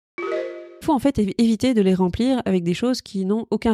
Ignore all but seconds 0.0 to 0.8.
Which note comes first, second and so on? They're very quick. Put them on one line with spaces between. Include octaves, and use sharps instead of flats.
F4 G4 A#4 D#5 C5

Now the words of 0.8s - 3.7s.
faut en fait éviter de les remplir avec des choses qui n'ont aucun